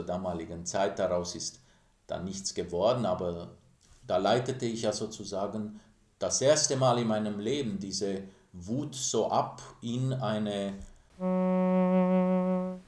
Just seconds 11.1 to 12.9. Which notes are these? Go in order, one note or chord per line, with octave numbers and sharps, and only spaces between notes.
F#3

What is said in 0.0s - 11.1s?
damaligen Zeit. Daraus ist dann nichts geworden, aber da leitete ich ja sozusagen das erste Mal in meinem Leben diese Wut so ab in eine,